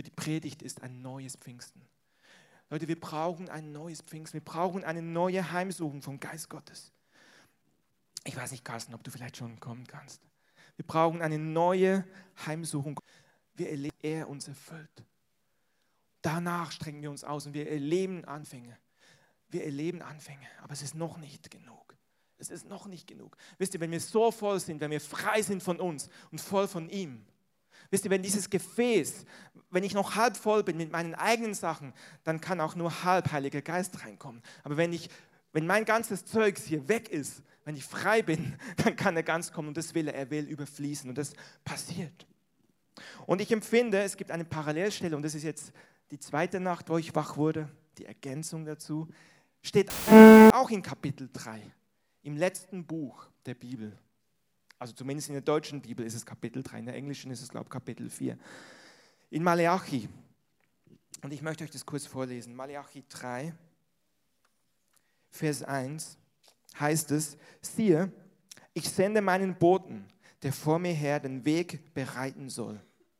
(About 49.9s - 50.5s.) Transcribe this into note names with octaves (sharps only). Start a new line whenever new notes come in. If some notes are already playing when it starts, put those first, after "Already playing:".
A3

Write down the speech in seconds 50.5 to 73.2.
auch in Kapitel 3, im letzten Buch der Bibel. Also zumindest in der deutschen Bibel ist es Kapitel 3, in der englischen ist es, glaube ich, Kapitel 4. In Maleachi, und ich möchte euch das kurz vorlesen, Maleachi 3, Vers 1 heißt es, siehe, ich sende meinen Boten, der vor mir her den Weg bereiten soll.